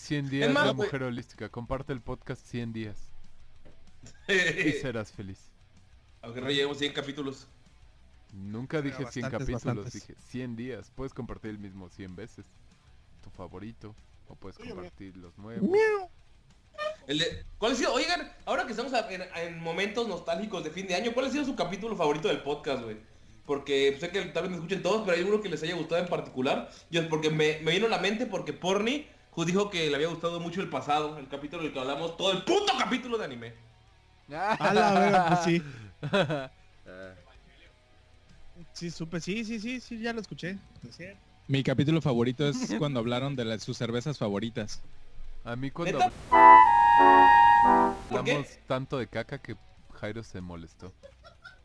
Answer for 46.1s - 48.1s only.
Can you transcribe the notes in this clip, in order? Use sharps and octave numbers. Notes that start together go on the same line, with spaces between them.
B3 E4 G4 A5 B5
G#5 A#5
A3 C#4 F#4
G3 B3 E4 G4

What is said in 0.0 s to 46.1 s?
100 días más, de güey. mujer holística. Comparte el podcast 100 días y serás feliz. Aunque no lleguemos 100 capítulos. Nunca dije 100 bastantes, capítulos, bastantes. dije 100 días. Puedes compartir el mismo 100 veces. Tu favorito. O puedes compartir los nuevos. El de, ¿Cuál ha sido? Oigan, ahora que estamos a- en, en momentos nostálgicos de fin de año, ¿cuál ha sido su capítulo favorito del podcast, güey? Porque sé que tal vez me escuchen todos, pero hay uno que les haya gustado en particular. Yo, porque me, me vino a la mente porque Porni dijo que le había gustado mucho el pasado, el capítulo del que hablamos, todo el puto capítulo de anime. A la verga, pues sí. Sí, supe, sí, sí, sí, sí, ya lo escuché. Es cierto. Mi capítulo favorito es cuando hablaron de las, sus cervezas favoritas. A mí cuando ¿Neta?